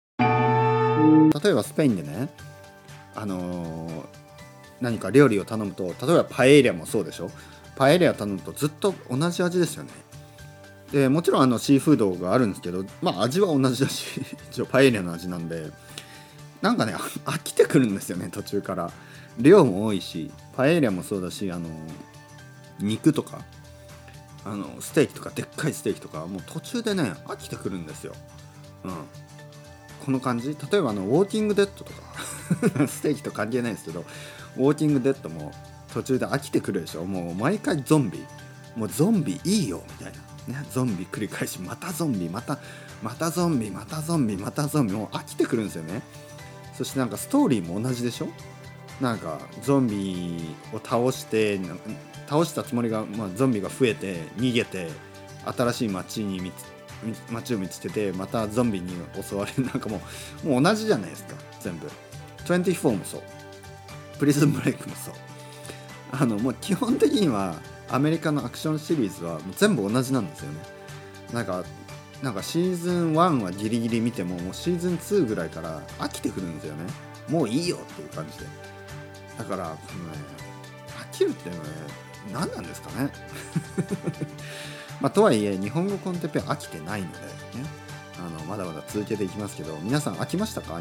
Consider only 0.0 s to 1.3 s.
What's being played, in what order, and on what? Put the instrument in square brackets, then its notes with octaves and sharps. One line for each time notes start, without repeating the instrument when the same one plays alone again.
[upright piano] B2 F#5 D7 [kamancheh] A4
[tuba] D#3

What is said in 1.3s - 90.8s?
例えばスペインでねあのー、何か料理を頼むと例えばパエリアもそうでしょ？パエリア頼むとずっと同じ味ですよね。でもちろんあのシーフードがあるんですけどまあ味は同じだし一応パエリアの味なんでなんかね 飽きてくるんですよね途中から。量も多いしパエリアもそうだしあの肉とかあのステーキとかでっかいステーキとかもう途中でね飽きてくるんですよ、うん、この感じ？例えばあのウォーキングデッドとかステーキと関係ないですけどウォーキングデッドも途中で飽きてくるでしょ。もう毎回ゾンビ。もうゾンビいいよみたいな、ね、ゾンビ繰り返しまたゾンビまたまたゾンビまたゾンビまたゾンビ。もう飽きてくるんですよね。そしてなんかストーリーも同じでしょ。なんかゾンビを倒して倒したつもりが、まあ、ゾンビが増えて逃げて新しい街に街を見つけてまたゾンビに襲われる なんかもうもう同じじゃないですか全部。24もそう。プリズンブレイクもそう。あのもう基本的にはアメリカのアクションシリーズはもう全部同じなんですよね。なんか なんかシーズン1はギリギリ見てももうシーズン2ぐらいから飽きてくるんですよね。もういいよっていう感じで。だからこのね飽きるっていうのはね何なんですかね。まあとはいえ日本語コンテッペ飽きてないのでね。あのまだまだ続けていきますけど皆さん飽きましたか？